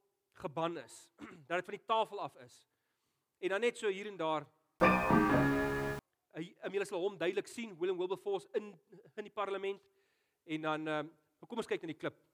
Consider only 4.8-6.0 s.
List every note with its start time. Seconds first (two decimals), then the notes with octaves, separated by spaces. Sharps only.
4.81 B1 C5 D6 A6 D7 D#7
5.10 D#2 G#2
5.29 C#2 C#3